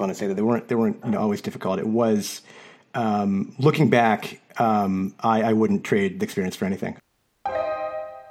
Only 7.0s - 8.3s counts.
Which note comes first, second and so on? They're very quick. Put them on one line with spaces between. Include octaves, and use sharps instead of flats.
G5 C5 E5 D#5